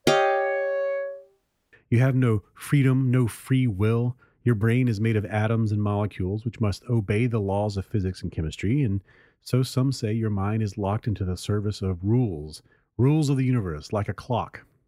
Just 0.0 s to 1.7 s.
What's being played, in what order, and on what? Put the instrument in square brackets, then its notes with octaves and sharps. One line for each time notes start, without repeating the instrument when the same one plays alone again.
[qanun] G4 D#5 F5 [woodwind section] C#5